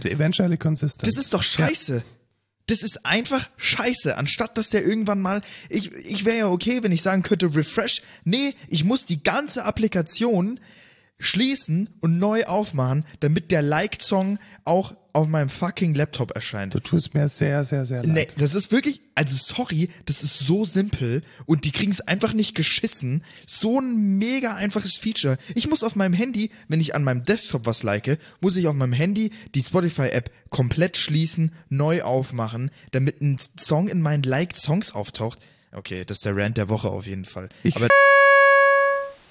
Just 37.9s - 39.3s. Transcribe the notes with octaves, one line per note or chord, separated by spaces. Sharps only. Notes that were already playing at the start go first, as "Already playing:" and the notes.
Already playing: C#5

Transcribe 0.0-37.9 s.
stimmt, eventually consistent. das ist doch scheiße. Das ist einfach scheiße. Anstatt dass der irgendwann mal, ich, ich wäre ja okay, wenn ich sagen könnte, refresh. Nee, ich muss die ganze Applikation schließen und neu aufmachen, damit der Liked-Song auch auf meinem fucking Laptop erscheint. Du tust mir sehr, sehr, sehr leid. Nee, das ist wirklich, also sorry, das ist so simpel und die kriegen es einfach nicht geschissen. So ein mega einfaches Feature. Ich muss auf meinem Handy, wenn ich an meinem Desktop was like, muss ich auf meinem Handy die Spotify-App komplett schließen, neu aufmachen, damit ein Song in meinen Liked Songs auftaucht. Okay, das ist der Rant der Woche auf jeden Fall. Ich Aber